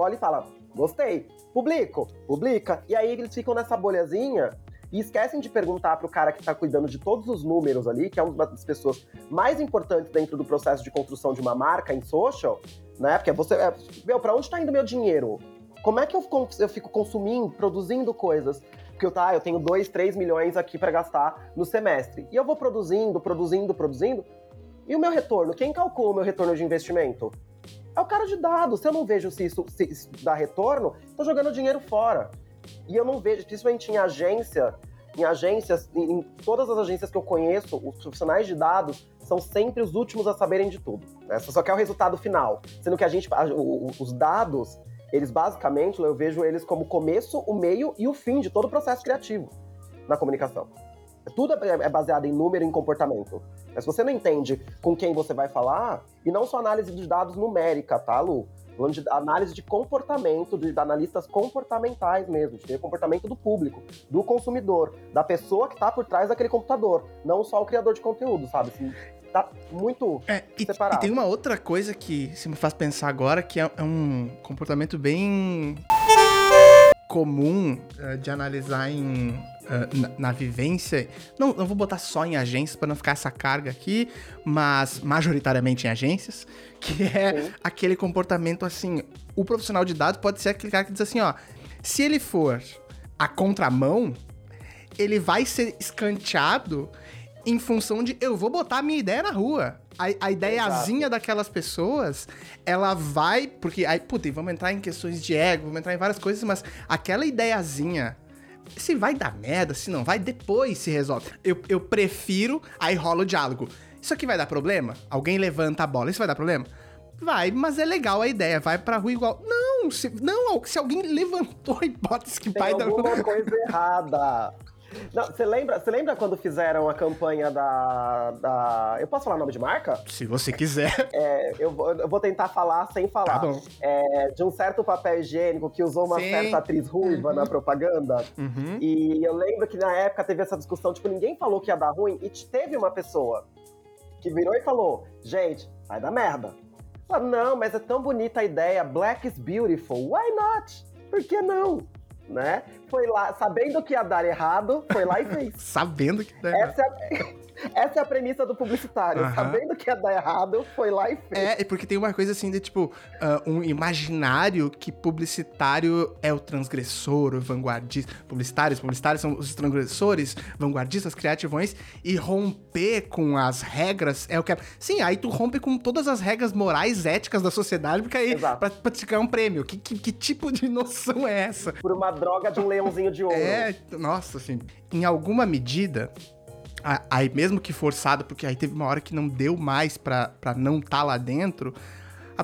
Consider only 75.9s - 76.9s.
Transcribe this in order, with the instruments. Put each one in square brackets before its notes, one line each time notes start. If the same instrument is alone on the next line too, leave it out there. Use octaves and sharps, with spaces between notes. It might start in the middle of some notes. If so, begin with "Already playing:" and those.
Already playing: [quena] A5
[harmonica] A4
G4
[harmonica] C5 [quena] D5